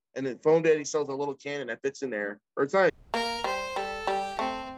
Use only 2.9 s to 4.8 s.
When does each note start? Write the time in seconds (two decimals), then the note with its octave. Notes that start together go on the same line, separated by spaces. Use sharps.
3.14 A#3 A#4
3.44 G3 C5
3.76 G3 A4
4.07 G3 G4
4.39 A3 C4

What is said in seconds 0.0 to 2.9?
and then Foam Daddy sells a little cannon that fits in there, or it's not